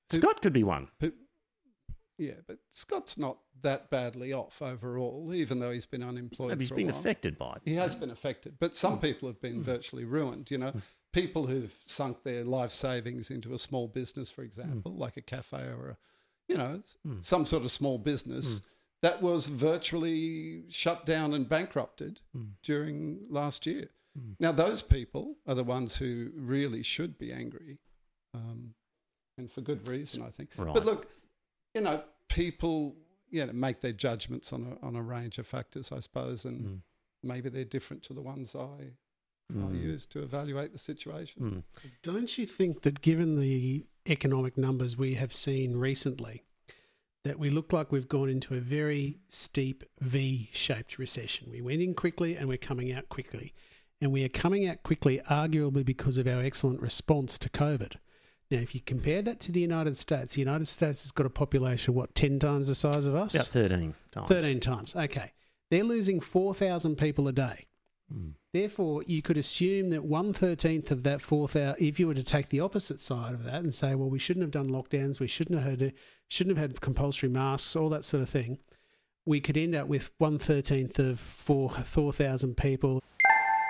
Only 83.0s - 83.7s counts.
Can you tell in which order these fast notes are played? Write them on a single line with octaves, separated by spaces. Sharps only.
C7 G5 A5